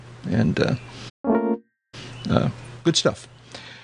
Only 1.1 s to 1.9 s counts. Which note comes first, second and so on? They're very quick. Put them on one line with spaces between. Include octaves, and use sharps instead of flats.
C#4 A#3 A3 F4 A#4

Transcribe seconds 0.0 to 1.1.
and uh,